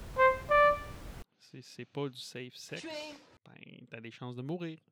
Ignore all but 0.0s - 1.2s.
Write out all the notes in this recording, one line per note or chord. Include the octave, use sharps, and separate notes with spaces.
C5
D5